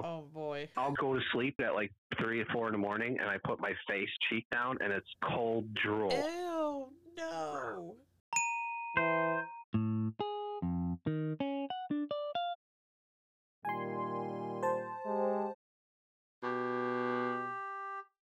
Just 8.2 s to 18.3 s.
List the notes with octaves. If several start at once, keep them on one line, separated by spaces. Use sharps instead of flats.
A#5 D#7
E3 C5
A2
G#4
F2
D#3
C#4
F#5
D4
D5
F5
A#2 D#3 G3 G#5 C6
C5 A5
G#3 G4
B2 G4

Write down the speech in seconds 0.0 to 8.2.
Oh boy. I'll go to sleep at like three or four in the morning, and I put my face cheek down, and it's cold drool. Ew, no.